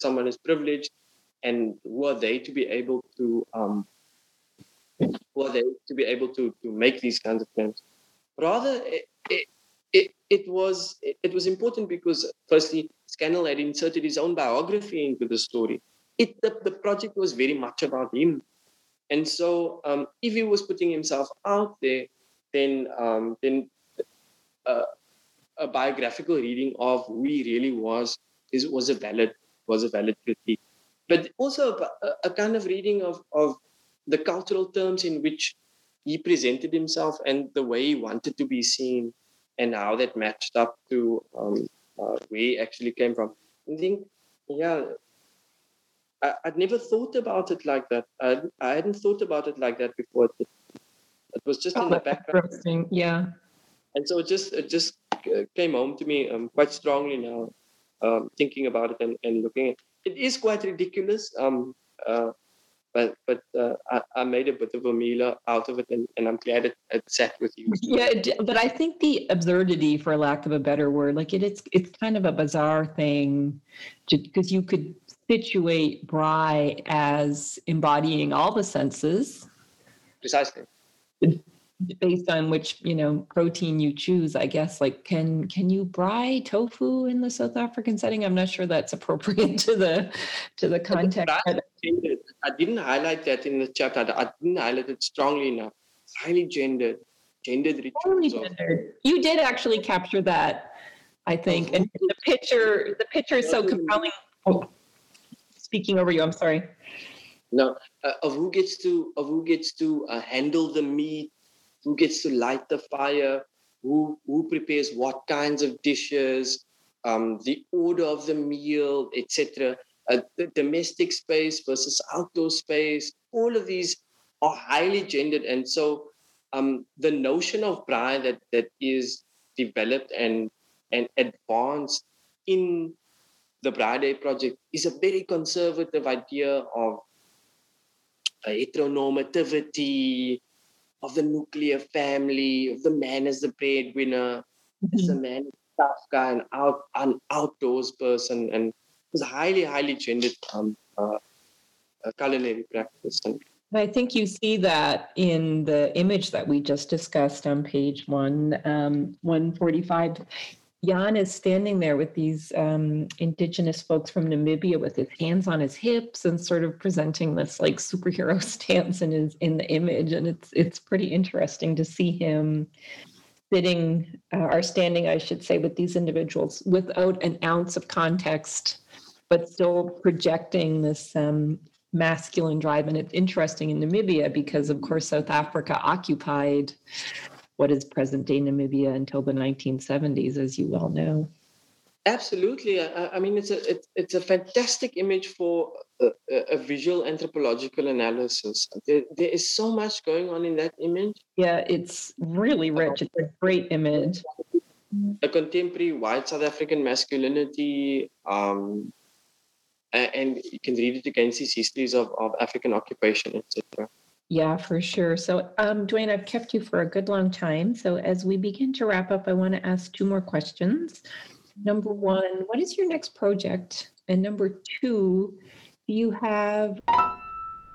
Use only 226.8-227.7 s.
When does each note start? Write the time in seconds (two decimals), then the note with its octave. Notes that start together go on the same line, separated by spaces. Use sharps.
226.88 A#5
226.93 B5
226.98 E6